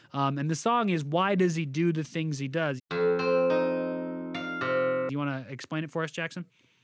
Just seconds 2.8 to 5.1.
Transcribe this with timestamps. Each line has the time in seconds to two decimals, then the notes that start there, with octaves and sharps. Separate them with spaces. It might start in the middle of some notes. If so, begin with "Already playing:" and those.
2.91 F2
3.19 C4
3.50 D#4
4.34 F5
4.61 C3